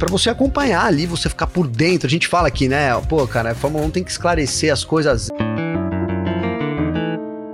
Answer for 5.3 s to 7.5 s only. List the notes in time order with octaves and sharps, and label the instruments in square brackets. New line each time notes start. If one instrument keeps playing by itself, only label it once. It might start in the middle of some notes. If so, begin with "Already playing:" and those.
Already playing: [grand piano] D4
[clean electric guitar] A2
E3
[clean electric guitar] F#2 [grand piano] E4
[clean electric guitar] F#2
[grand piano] F4
[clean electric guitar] F#2
[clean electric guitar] F3 [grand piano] E4
[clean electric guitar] A#3
D3
[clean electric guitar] E2 [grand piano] D#4
[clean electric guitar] E3 [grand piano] A3